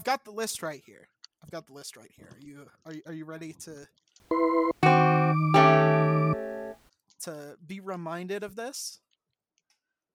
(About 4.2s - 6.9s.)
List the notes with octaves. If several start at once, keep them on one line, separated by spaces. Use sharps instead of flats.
E4 B4 C6
D#3 C4 F#4 D6
A3 C#4 G4